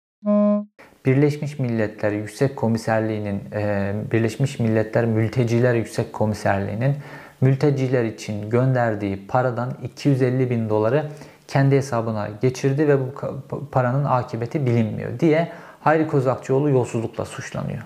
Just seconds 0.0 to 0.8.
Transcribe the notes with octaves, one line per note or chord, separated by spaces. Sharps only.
G#3